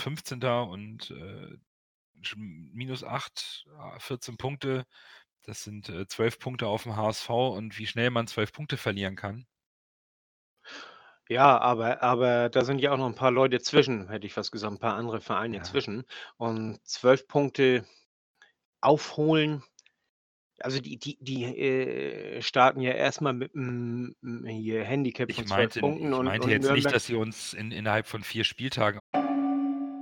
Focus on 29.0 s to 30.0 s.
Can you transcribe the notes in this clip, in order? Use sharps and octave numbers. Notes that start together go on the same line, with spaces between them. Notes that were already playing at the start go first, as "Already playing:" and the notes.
C#4 D4 D5 F5 F#5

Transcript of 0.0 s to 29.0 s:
15. und äh, minus 8, 14 Punkte. Das sind äh, 12 Punkte auf dem HSV und wie schnell man 12 Punkte verlieren kann. Ja, aber, aber da sind ja auch noch ein paar Leute zwischen, hätte ich fast gesagt, ein paar andere Vereine Ja. zwischen. Und zwölf Punkte aufholen. Also die, die, die äh, starten ja erstmal mit einem hier Handicap Ich von zwölf meinte, Punkten ich und, meinte und jetzt nicht, Nürnberg. dass sie uns in, innerhalb von vier Spieltagen